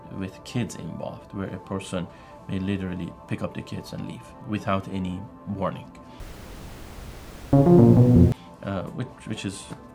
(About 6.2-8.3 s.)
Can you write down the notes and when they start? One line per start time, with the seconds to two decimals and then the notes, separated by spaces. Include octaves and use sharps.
7.53 C#3
7.66 F3
7.79 A#2
7.97 B2
8.16 F2